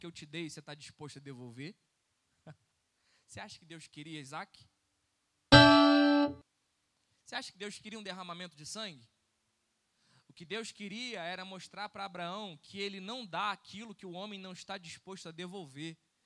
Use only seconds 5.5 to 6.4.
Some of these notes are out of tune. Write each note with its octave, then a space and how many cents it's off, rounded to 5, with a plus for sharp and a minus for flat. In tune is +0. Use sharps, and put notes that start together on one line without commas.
D4 -30 E5 +0 G5 +0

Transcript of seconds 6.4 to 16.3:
Você acha que Deus queria um derramamento de sangue? O que Deus queria era mostrar para Abraão que ele não dá aquilo que o homem não está disposto a devolver.